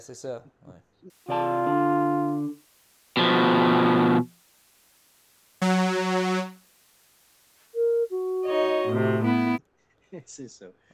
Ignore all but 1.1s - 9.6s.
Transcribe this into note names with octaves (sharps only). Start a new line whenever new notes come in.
C3 F4 D5 A5
D3
B2 F3
F#3
A#4
F#4
D#4 C#5 D#5
A2 C3
B3 E4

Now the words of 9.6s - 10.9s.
c'est ça.